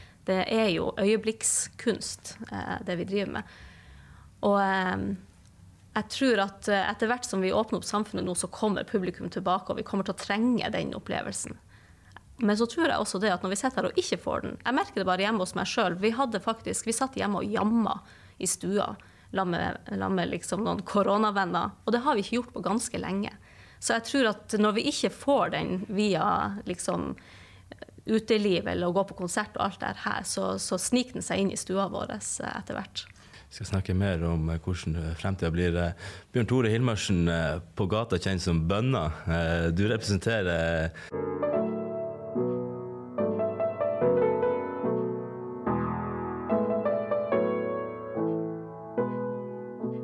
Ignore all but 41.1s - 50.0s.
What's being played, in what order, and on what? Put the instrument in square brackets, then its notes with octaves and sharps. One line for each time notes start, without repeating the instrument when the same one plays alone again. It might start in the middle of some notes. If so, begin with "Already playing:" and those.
Already playing: [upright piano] F#2 D3 G#3 B3
D5
A2 F#3 A3 E5
B2 F#3 B3
G#2 F#3 A3 D5
E5
E5
D5
F#2 C#3 F#3 B3 B4
B4
A4
B4
B2 F#3 A3
E2 B2 G#3
A2 G#3 B3 E5
E5
D5
E5
D5
A2 F#3 B3 C#5
A2 E3 A3
B2 G#3 B3 B4
B2 A3